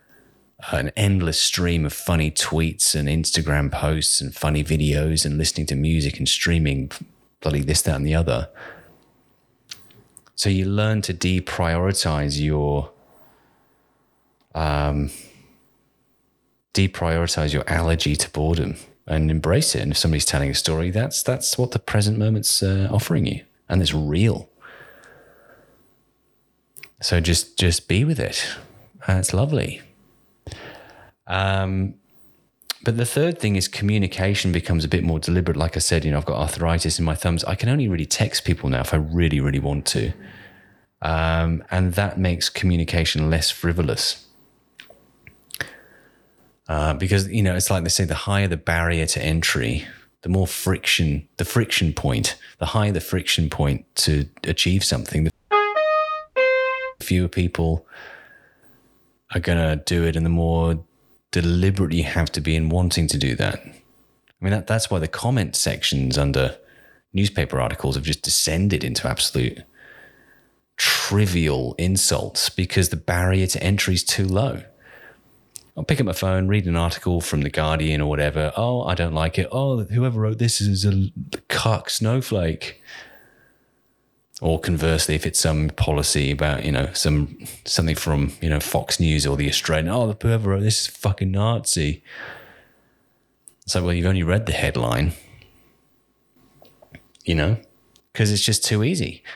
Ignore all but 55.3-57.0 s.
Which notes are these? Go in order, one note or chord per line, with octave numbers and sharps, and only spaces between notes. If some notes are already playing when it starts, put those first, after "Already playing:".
G#4
D#5
C5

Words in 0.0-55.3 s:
an endless stream of funny tweets and Instagram posts and funny videos and listening to music and streaming bloody this, that, and the other. So you learn to deprioritize your um, deprioritize your allergy to boredom and embrace it. And if somebody's telling a story, that's that's what the present moment's uh, offering you, and it's real. So just just be with it. Uh, it's lovely. Um, but the third thing is communication becomes a bit more deliberate. Like I said, you know, I've got arthritis in my thumbs. I can only really text people now if I really, really want to. Um, and that makes communication less frivolous. Uh, because you know it's like they say the higher the barrier to entry the more friction, the friction point, the higher the friction point to achieve something, the